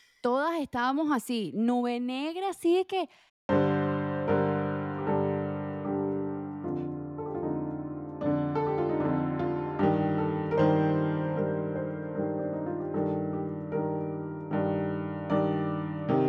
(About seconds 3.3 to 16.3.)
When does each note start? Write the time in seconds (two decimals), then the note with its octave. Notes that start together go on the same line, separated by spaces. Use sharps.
3.49 G2 D3 C5
4.28 G2 D3 A#4
4.98 G4
5.07 G2 D3 A4
5.85 G2 D3 G4
6.64 F2 D3 F4
7.18 A4
7.26 G4
7.35 F4
7.42 F2 D3 D#4
8.21 F2 D3 D4
8.55 A4
8.67 G4
8.78 F4
8.89 D#4
9.00 F2 D3 D4
9.39 F4
9.79 G2 D#3 G4
10.18 A4
10.51 A#4
10.58 G2 D#3 C5
11.36 G2 D#3 A#4
11.76 C5
12.15 G2 D#3 A#4
12.39 D4
12.53 D#4
12.66 F4
12.80 G4
12.94 G2 D#3 A4
13.33 G4
13.72 G2 D#3 A#4
14.51 G2 D#3 A#4
15.30 G2 D#3 D5
16.09 C3 D#3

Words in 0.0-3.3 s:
todas estábamos así, nube negra, así de que